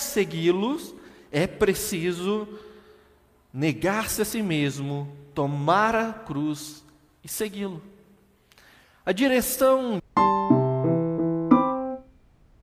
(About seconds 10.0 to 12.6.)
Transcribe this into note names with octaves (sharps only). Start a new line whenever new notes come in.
G3 A5 C6
C3
E3
E3
C4 B5 D6